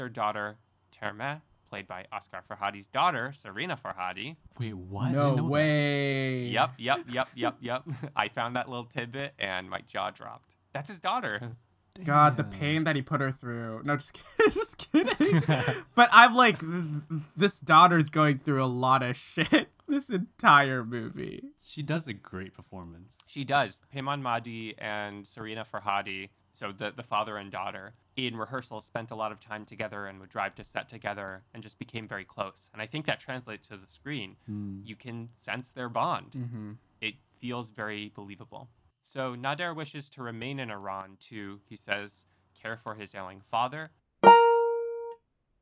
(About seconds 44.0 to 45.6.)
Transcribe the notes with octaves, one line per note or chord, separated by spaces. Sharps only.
A#4 A#5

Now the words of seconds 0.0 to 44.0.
their daughter, Termeh, played by Asghar Farhadi's daughter, Sarina Farhadi. Wait, what? I no didn't that. way. Yep, yep, yep, yep, yep. I found that little tidbit and my jaw dropped. That's his daughter. God, the pain that he put her through. No, just kidding. just kidding. but I'm like, this daughter's going through a lot of shit this entire movie. She does a great performance. She does. Peyman Moaadi and Sarina Farhadi, so the, the father and daughter, in rehearsals spent a lot of time together and would drive to set together and just became very close. And I think that translates to the screen. You can sense their bond. Mm-hmm. It feels very believable. So Nader wishes to remain in Iran to, he says, care for his ailing father,